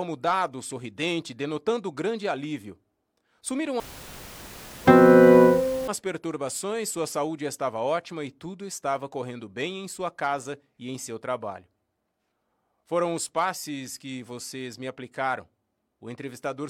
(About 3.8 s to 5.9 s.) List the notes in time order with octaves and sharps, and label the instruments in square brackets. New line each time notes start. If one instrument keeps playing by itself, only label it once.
[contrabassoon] B2 [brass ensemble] F3 B4 [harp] C4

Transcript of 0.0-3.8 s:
mudado, sorridente, denotando grande alívio. Sumiram